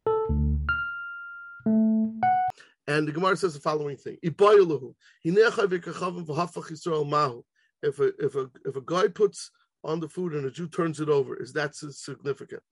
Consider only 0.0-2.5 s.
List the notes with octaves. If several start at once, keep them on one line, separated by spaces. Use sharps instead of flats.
A4
D2
F6
A3
F#5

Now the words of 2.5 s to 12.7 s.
And the Gemara says the following thing: If a if a if a guy puts on the food and a Jew turns it over, is that significant?